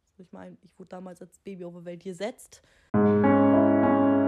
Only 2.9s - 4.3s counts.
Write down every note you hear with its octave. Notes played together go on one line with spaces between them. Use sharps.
G#2
C#4
E4
C#4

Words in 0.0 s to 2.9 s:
Ich meine, ich wurde damals als Baby auf die Welt gesetzt.